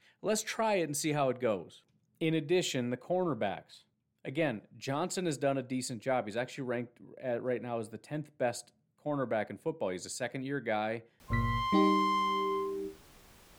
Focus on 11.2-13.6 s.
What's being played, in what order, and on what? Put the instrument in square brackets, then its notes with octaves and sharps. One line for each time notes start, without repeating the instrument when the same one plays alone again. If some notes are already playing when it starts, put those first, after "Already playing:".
[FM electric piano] G1 A#2 B6 [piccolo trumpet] C6
[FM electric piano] G3 D#4 G4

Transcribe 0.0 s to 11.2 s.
Let's try it and see how it goes. In addition, the cornerbacks. Again, Johnson has done a decent job. He's actually ranked right now as the 10th best cornerback in football. He's a second year guy.